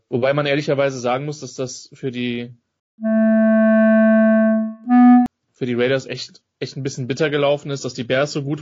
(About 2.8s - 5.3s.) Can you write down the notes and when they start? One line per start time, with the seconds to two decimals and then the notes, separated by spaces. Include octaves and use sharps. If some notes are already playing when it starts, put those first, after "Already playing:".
3.01 A3
4.88 B3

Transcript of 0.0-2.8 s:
Wobei man ehrlicherweise sagen muss, dass das für die